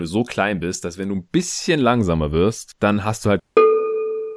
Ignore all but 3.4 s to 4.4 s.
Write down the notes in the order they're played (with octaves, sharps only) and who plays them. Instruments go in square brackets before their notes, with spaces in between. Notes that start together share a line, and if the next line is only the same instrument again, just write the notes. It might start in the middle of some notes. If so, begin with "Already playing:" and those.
[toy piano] A4